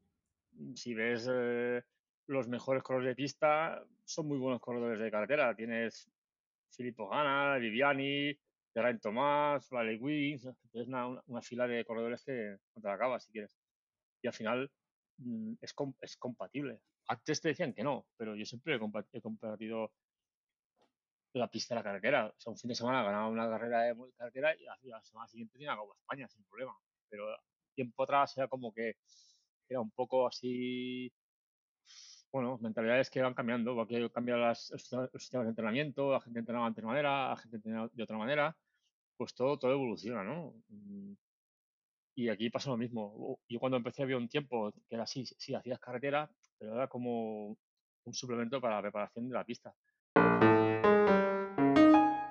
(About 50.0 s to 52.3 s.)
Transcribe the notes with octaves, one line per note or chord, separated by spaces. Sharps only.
A#1
A2
G#3
G3
C#3
D#4
G#5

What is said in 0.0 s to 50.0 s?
si ves eh, los mejores corredores de pista, son muy buenos corredores de carretera. Tienes Filippo Gana, Viviani, Geraint Tomás, Vale Wins, tienes una, fila de corredores que no te la acabas si quieres. Y al final mm, es, es compatible. Antes te decían que no, pero yo siempre he, compartido la pista de la carretera. O sea, un fin de semana ganaba una carrera de carretera y la semana siguiente tenía Copa España sin problema. Pero tiempo atrás era como que era un poco así, bueno, mentalidades que van cambiando, porque cambian las, los, sistemas de entrenamiento, la gente entrenaba de manera, la gente entrenaba de otra manera, pues todo, todo evoluciona, ¿no? Y aquí pasa lo mismo. Yo cuando empecé había un tiempo que era así, sí, hacías carretera, pero era como un suplemento para la preparación de la pista.